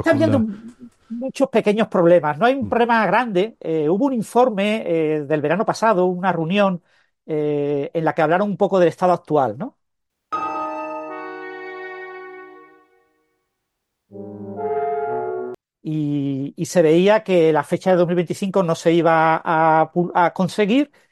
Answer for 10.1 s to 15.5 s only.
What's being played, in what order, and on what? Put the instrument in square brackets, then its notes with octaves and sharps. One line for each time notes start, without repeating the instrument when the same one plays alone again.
[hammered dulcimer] D#3 G4 [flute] A5 [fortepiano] D#6
[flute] F#4
[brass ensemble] G#2 G3
G#4 A4 F5
B2